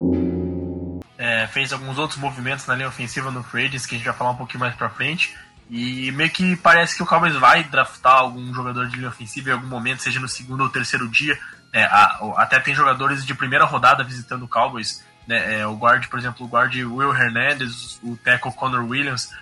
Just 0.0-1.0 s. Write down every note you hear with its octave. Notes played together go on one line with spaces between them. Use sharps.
F2 D#3 F#3 C#4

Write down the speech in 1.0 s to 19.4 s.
é, fez alguns outros movimentos na linha ofensiva no Frades, que a gente vai falar um pouquinho mais pra frente. E meio que parece que o Cowboys vai draftar algum jogador de linha ofensiva em algum momento, seja no segundo ou terceiro dia. É, a, até tem jogadores de primeira rodada visitando o Cowboys. Né, é, o guard, por exemplo, o guard Will Hernandez, o tackle Connor Williams.